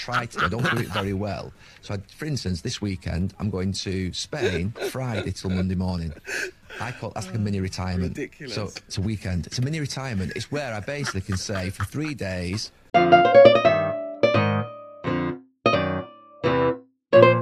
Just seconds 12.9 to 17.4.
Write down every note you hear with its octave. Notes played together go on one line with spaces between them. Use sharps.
F2 D3 F3 F5
F5
C5
C#5
D5
D#5
G2 D#3 E5
D5
G#2 D#3 D#5
F2 D3 F3
D#5
F#2 D#3 D5
E2 C3 E3
A#2 F3 C#5
C5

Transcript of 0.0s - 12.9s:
tried to do. I don't do it very well. So, I, for instance, this weekend I'm going to Spain Friday till Monday morning. I call that's like a mini retirement. Ridiculous. So it's a weekend. It's a mini retirement. It's where I basically can say for three days